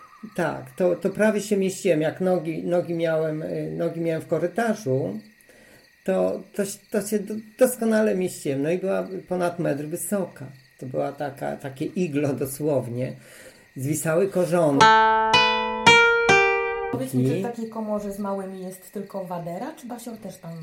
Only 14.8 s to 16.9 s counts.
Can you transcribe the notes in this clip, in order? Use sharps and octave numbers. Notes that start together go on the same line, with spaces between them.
A3
B4
A#4
G4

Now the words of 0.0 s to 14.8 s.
tak, to, to prawie się mieściłem. Jak nogi, nogi, miałem, y, nogi miałem w korytarzu, to, to, to się doskonale mieściłem. No i była ponad metr wysoka. To była taka, takie iglo dosłownie zwisały korzonki.